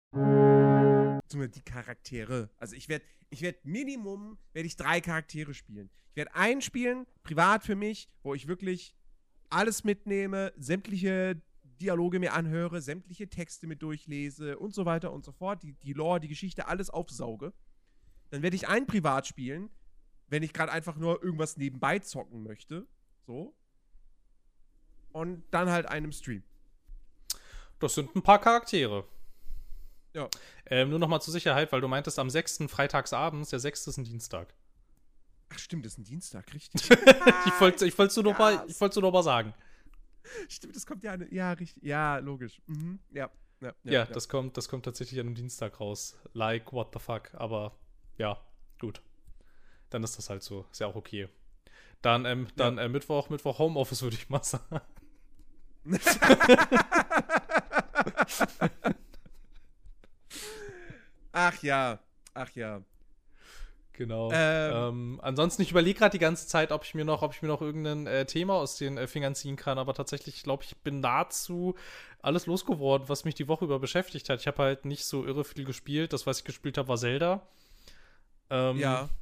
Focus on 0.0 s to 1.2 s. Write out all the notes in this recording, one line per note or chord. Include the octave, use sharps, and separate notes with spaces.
C#3 G#3